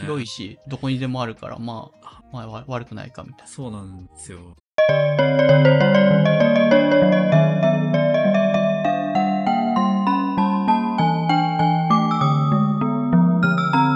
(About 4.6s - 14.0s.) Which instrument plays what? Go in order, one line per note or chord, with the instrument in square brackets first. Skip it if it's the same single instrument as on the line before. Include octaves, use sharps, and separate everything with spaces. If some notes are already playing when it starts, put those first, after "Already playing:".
[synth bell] D#5
D3 D5
C4 C#5
D5
D3 C#5
C5
G3 C#5
D5
D#3
D#5
A#3 D5
D#5
D4 C#5
C#5
F#3
D#5
D#3 E5
B3 E5
D#3 D5
D#5
G3
E5
G3 E5
D4 F5
G3 F#5
A#3 G5
G3 C6
C#4 B5
G3 A5
A#3 A5
E3 G#5
D4 G5
E3 G#5
A3 D6
E6
D3 D#6
G#3
B3
F3
D3 F6
E6
C4 A#5